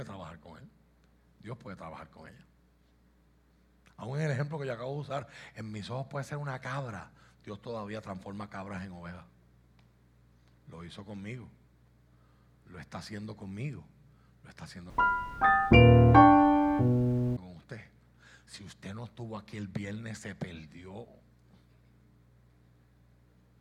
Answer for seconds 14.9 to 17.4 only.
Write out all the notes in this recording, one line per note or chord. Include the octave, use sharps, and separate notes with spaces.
B5 F6
G5 D#6 A6
D#1 A#2 B4 D7 F7
D4 G5 C#6
B2